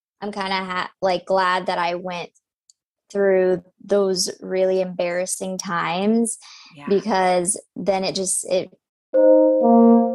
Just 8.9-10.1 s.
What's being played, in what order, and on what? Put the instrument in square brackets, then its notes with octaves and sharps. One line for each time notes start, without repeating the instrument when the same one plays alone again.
[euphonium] D#4 [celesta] C5
[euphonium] A#3